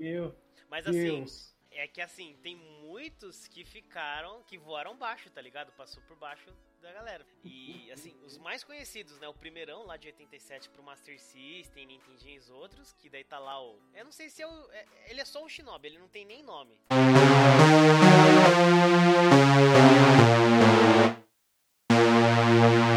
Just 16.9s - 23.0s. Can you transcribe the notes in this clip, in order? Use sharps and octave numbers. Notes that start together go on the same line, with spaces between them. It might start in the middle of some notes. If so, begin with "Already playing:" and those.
Already playing: C3
C#3
D#3
F#3
F3
C#3
C3
A#2
A2
A#2